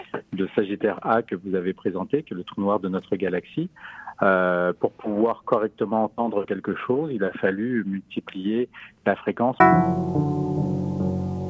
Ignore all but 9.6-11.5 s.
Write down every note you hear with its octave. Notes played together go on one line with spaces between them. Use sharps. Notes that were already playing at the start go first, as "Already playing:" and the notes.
Already playing: F#1 F#2 E4 F#4
F3
D3
F#1
F#2